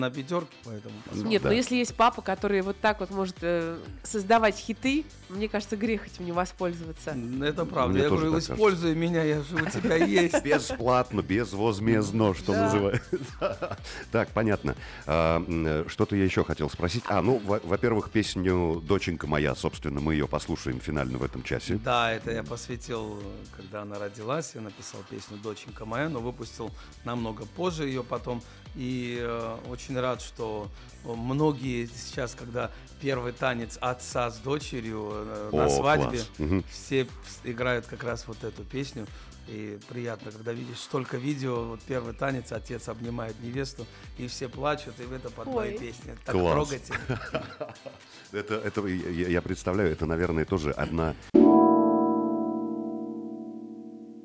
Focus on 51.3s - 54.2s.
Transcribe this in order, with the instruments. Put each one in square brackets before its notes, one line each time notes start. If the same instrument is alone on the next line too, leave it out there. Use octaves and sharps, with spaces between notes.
[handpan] A3 A#3 D4 E4 F#4